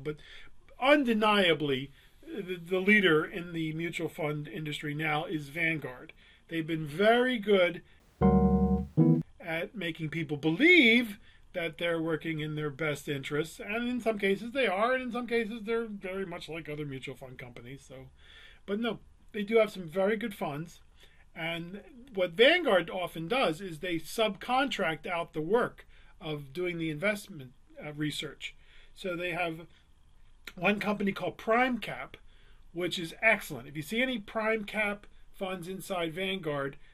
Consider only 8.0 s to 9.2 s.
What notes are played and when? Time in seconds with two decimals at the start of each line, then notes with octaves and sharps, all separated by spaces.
8.21 D2 F#3 G3 A#4 F#5 C6
8.97 D#3 E3 A3 B3 E4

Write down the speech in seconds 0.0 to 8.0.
But undeniably, the, leader in the mutual fund industry now is Vanguard. They've been very good